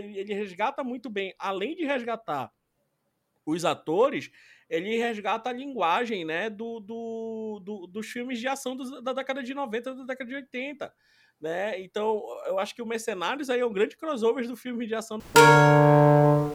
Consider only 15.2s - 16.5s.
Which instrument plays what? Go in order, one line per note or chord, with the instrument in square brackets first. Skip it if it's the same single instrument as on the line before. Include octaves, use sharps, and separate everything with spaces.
[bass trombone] D3 [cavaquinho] A#4 C#5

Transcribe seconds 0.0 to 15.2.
Ele resgata muito bem, além de resgatar os atores, ele resgata a linguagem, né, do, do, do- dos filmes de ação da década de 90, da década de 80. Né? Então, eu acho que o Mercenários aí é um grande crossover do filme de ação